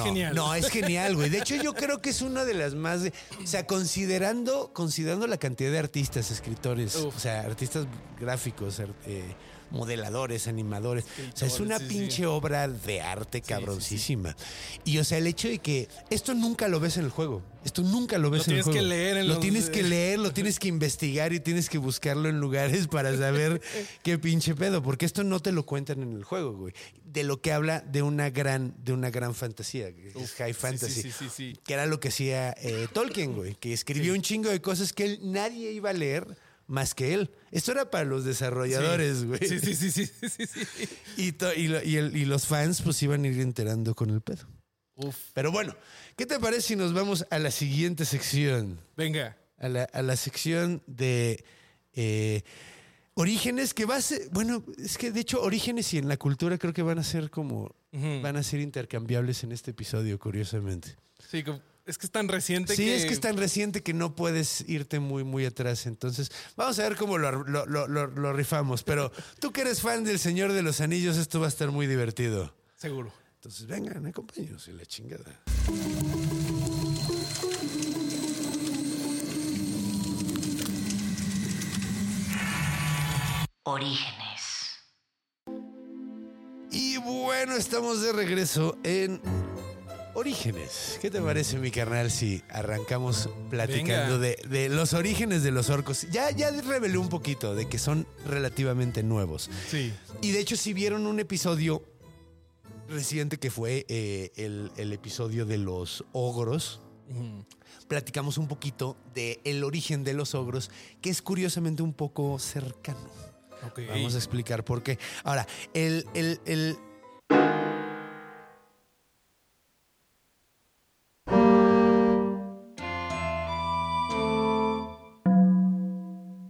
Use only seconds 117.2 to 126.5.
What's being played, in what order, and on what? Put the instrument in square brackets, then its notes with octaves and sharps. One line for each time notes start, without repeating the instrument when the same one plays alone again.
[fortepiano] D3 D#3 G#3 B3 F4 F#4
[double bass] G3 A#3
[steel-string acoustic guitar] F2 [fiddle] D4 F4
[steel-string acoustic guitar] E2 E5
[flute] B5 [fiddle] D6
[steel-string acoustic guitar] D#2 C4 A4 [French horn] A3
[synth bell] F#3